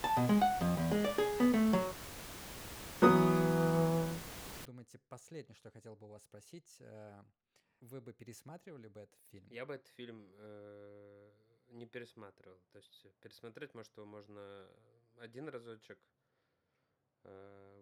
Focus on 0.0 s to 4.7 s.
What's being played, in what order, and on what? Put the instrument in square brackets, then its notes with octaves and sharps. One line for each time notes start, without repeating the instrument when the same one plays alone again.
[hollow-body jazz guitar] A5
B2
G#3
F#5
F2
E2
G#3
D5
G#4
B3
A3
F#3
[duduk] E3 [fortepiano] F#3 B3 D#6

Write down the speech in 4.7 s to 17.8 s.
думаете, последнее, что я хотел бы у вас спросить, э, вы бы пересматривали бы этот фильм? Я бы этот фильм э, не пересматривал. То есть пересмотреть, может, его можно один разочек. Э,